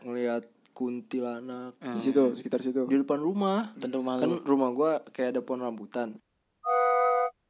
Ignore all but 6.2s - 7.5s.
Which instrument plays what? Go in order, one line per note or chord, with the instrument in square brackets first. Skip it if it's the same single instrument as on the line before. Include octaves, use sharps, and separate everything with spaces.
[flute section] B4 F5 F#5 D#6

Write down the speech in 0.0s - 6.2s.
ngelihat kuntilanak Di situ, sekitar situ. di depan rumah. Depan rumah kan lu. rumah gua kayak ada pohon rambutan.